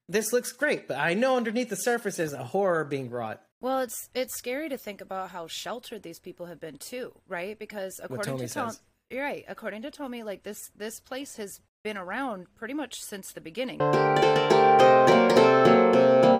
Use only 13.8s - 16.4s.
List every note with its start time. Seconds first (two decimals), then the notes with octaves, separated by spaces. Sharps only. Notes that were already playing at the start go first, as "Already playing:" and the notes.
Already playing: D3 C5
13.93 A3 G4 A#4
14.16 D5
14.22 D3 A4 C5
14.36 A#4 D5
14.50 A3 G4 A#4
14.79 C3 C5 D#5
15.07 F#3 A#3 A#4 D5
15.30 A#4
15.36 C3 A4 C5
15.65 F#3 A#3
15.93 C3
16.23 G3 A#3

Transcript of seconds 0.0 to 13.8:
This looks great, but I know underneath the surface is a horror being wrought. Well, it's it's scary to think about how sheltered these people have been too, right? Because according to Tom, says. you're right. According to Tomi, like this this place has been around pretty much since the beginning.